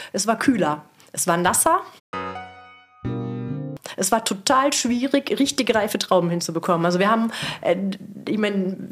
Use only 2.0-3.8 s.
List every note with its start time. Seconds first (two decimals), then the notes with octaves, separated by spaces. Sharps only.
2.13 F#2 B4 D#6
2.35 F#5
3.05 B2 G3 D4 F4 A#4
3.48 D3 C4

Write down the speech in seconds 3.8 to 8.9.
es war total schwierig, richtig reife Trauben hinzubekommen. Also wir haben, äh, ich meine,